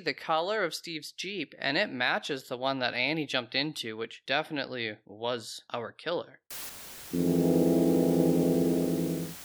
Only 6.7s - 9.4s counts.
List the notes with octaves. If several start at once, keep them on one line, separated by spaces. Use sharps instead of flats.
F2 G#2 D#3 E3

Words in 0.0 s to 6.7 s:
the color of Steve's Jeep, and it matches the one that Annie jumped into, which definitely was our killer.